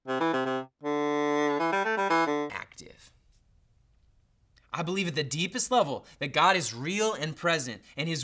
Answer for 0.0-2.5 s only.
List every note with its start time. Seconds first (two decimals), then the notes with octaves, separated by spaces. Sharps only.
0.08 C3
0.20 E3
0.33 C3
0.45 C3
0.83 D3
1.59 E3
1.72 G3
1.85 A3
1.97 G3
2.10 E3
2.26 D3